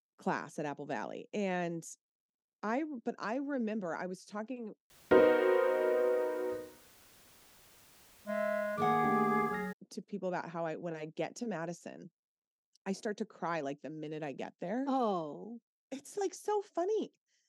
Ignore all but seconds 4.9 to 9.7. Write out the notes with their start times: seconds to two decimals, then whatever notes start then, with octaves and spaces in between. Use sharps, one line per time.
5.11 B3 C4 D#4 F#4 A#4 C5
8.28 G#3 E5
8.78 D#3 A#3 G#4 F#5 D6
9.03 A3 D4 G4
9.51 F#3 F6 A#6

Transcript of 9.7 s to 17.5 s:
to people about how I when I get to Madison, I start to cry like the minute I get there. Oh, It's like so funny.